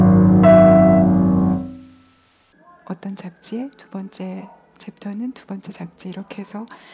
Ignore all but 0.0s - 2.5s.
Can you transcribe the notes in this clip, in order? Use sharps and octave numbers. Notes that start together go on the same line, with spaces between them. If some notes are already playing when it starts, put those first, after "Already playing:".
Already playing: G#1 F#2 D#3 F#3
E5